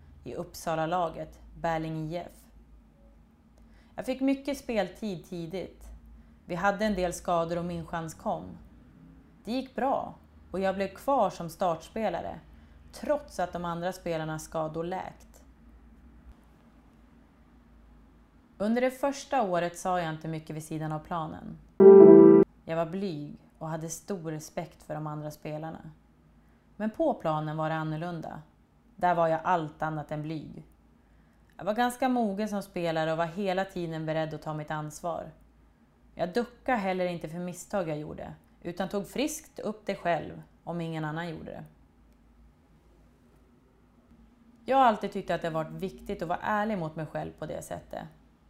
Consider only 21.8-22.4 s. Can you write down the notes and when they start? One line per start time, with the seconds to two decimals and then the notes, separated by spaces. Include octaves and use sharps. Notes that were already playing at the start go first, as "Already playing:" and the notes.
Already playing: G3 A3 G4
22.00 E3 E4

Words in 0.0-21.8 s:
i Uppsala-laget, Berling IF. Jag fick mycket speltid tidigt. Vi hade en del skador och min chans kom. Det gick bra och jag blev kvar som startspelare trots att de andra spelarnas skador läkt. Under det första året sa jag inte mycket vid sidan av planen.